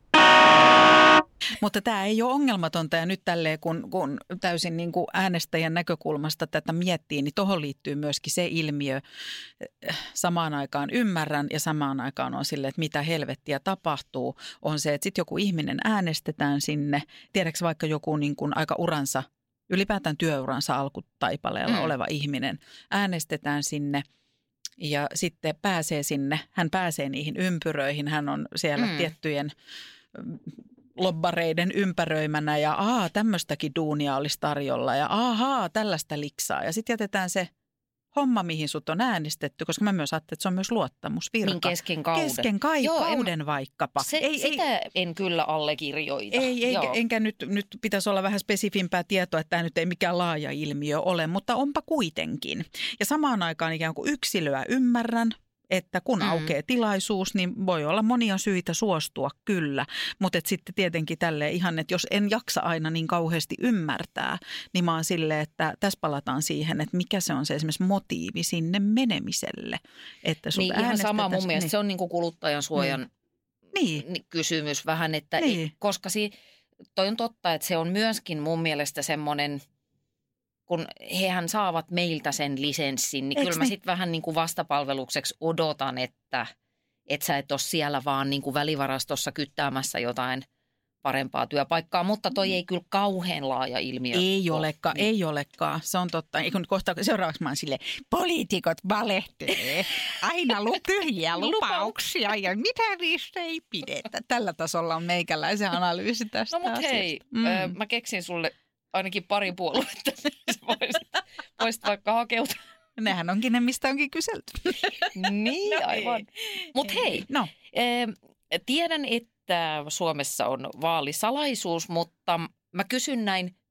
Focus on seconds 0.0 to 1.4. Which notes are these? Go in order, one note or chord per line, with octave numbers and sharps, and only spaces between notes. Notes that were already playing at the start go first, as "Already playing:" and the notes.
D#4 F#4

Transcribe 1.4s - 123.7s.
Mutta tämä ei ole ongelmatonta ja nyt tälleen, kun, kun täysin niin kuin äänestäjän näkökulmasta tätä miettii, niin tuohon liittyy myöskin se ilmiö. Samaan aikaan ymmärrän ja samaan aikaan on sille, että mitä helvettiä tapahtuu, on se, että sitten joku ihminen äänestetään sinne. Tiedätkö vaikka joku niin kuin aika uransa, ylipäätään työuransa alkutaipaleella mm. oleva ihminen, äänestetään sinne– ja sitten pääsee sinne, hän pääsee niihin ympyröihin, hän on siellä mm. tiettyjen lobbareiden ympäröimänä ja aa, tämmöistäkin duunia olisi tarjolla ja ahaa, tällaista liksaa. Ja sitten jätetään se homma, mihin sut on äänestetty, koska mä myös ajattelin, että se on myös luottamusvirka. Niin kesken kauden. Kesken kai, Joo, kauden en, vaikkapa. Se, ei, sitä ei, en kyllä allekirjoita. Ei, ei enkä nyt, nyt pitäisi olla vähän spesifimpää tietoa, että tämä nyt ei mikään laaja ilmiö ole, mutta onpa kuitenkin. Ja samaan aikaan ikään kuin yksilöä ymmärrän, että kun mm. aukeaa tilaisuus, niin voi olla monia syitä suostua kyllä. Mutta sitten tietenkin tälle ihan, että jos en jaksa aina niin kauheasti ymmärtää, niin mä oon silleen, että tässä palataan siihen, että mikä se on se esimerkiksi motiivi sinne menemiselle. Että niin ihan sama mun mielestä, niin. se on niin kuin kuluttajan suojan niin. niin. kysymys vähän, että niin. koska si, toi on totta, että se on myöskin mun mielestä semmoinen– kun hehän saavat meiltä sen lisenssin, niin Eks kyllä mä niin? sitten vähän niin kuin vastapalvelukseksi odotan, että, että sä et ole siellä vaan niin kuin välivarastossa kyttäämässä jotain parempaa työpaikkaa, mutta toi ei kyllä kauhean laaja ilmiö. Ei olekaan, niin. ei olekaan. Se on totta. Kun kohta seuraavaksi mä oon sille, poliitikot valehtelee. Aina lu- pyhiä lupauksia ja mitä niistä ei pidetä. Tällä tasolla on meikäläisen analyysi tästä No mutta hei, mm. ö, mä keksin sulle ainakin pari puoluetta, niin voisit, voisit vaikka hakeutua. Nehän onkin ne, mistä onkin kyselty. niin, no aivan. Mutta hei, no. eh, tiedän, että Suomessa on vaalisalaisuus, mutta mä kysyn näin